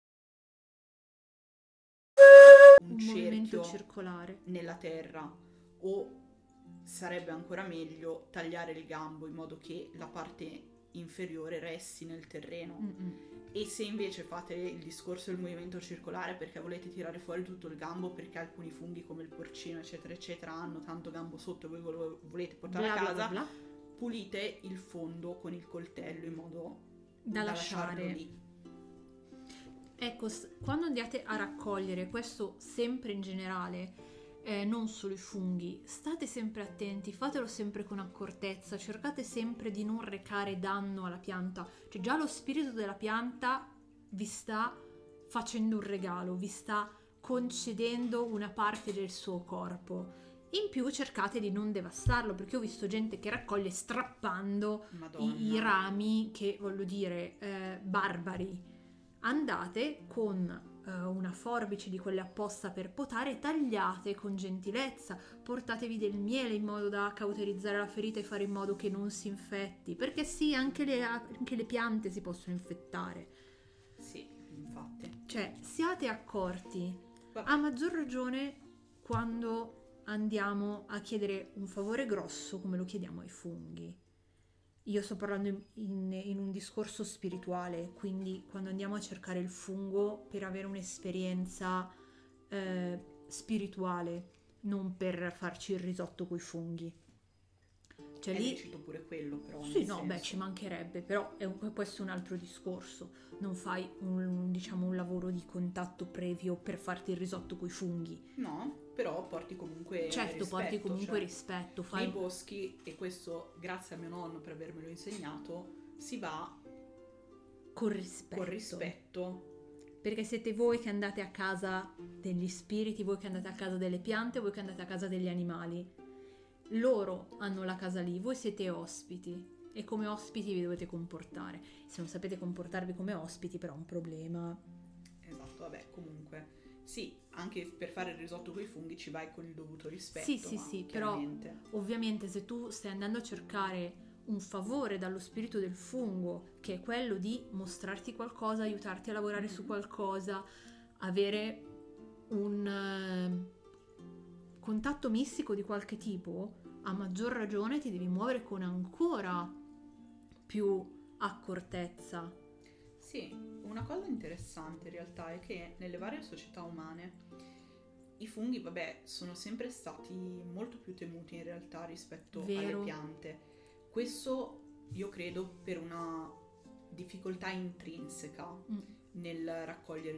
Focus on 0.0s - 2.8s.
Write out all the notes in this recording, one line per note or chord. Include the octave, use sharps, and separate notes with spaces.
C#5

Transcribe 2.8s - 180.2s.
un, Un cerchio circolare. nella terra o sarebbe ancora meglio tagliare il gambo in modo che la parte inferiore resti nel terreno. Mm-mm. E se invece fate il discorso del movimento circolare perché volete tirare fuori tutto il gambo, perché alcuni funghi come il porcino, eccetera, eccetera, hanno tanto gambo sotto e voi lo volete portare Bla a casa, bla bla. pulite il fondo con il coltello in modo Da lasciarlo lasciare. lì. Ecco, quando andate a raccogliere, questo sempre in generale, eh, non solo i funghi, state sempre attenti, fatelo sempre con accortezza, cercate sempre di non recare danno alla pianta. Cioè già lo spirito della pianta vi sta facendo un regalo, vi sta concedendo una parte del suo corpo. In più cercate di non devastarlo, perché ho visto gente che raccoglie strappando i, i rami che, voglio dire, eh, barbari. Andate con eh, una forbice di quelle apposta per potare, tagliate con gentilezza, portatevi del miele in modo da cauterizzare la ferita e fare in modo che non si infetti, perché sì, anche le, anche le piante si possono infettare. Sì, infatti. Cioè, siate accorti, a maggior ragione quando andiamo a chiedere un favore grosso come lo chiediamo ai funghi. Io sto parlando in, in- in un discorso spirituale, quindi quando andiamo a cercare il fungo per avere un'esperienza eh, spirituale, non per farci il risotto coi funghi. Cioè È lì lecito pure quello, però. sì, no, senso. beh, ci mancherebbe, però è un- questo è un altro discorso. Non fai un, diciamo, un lavoro di contatto previo per farti il risotto coi funghi. No, però porti comunque certo, porti rispetto, comunque cioè, rispetto, Nei fai boschi, e questo grazie a mio nonno per avermelo insegnato, si va con rispetto. con rispetto. Perché siete voi che andate a casa degli spiriti, voi che andate a casa delle piante, voi che andate a casa degli animali. Loro hanno la casa lì, voi siete ospiti e come ospiti vi dovete comportare. Se non sapete comportarvi come ospiti, però è un problema. Esatto, vabbè, comunque. Sì, anche per fare il risotto con i funghi ci vai con il dovuto rispetto. Sì, sì, sì, però ovviamente se tu stai andando a cercare un favore dallo spirito del fungo, che è quello di mostrarti qualcosa, aiutarti a lavorare su qualcosa, avere un eh, contatto mistico di qualche tipo, a maggior ragione ti devi muovere con ancora più accortezza. Sì, una cosa interessante in realtà è che nelle varie società umane i funghi, vabbè, sono sempre stati molto più temuti in realtà rispetto Vero. alle piante. Questo io credo per una difficoltà intrinseca Mm. nel raccogliere